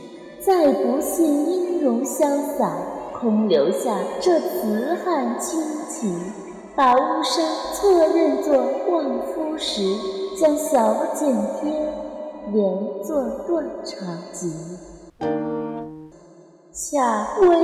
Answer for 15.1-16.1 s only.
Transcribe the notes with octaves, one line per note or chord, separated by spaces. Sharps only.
D#3 A#3 D4 D5 G5